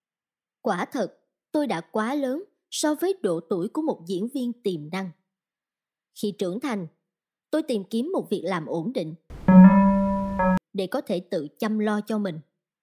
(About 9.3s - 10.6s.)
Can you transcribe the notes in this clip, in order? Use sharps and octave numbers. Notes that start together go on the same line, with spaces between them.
F#3
G3
F#3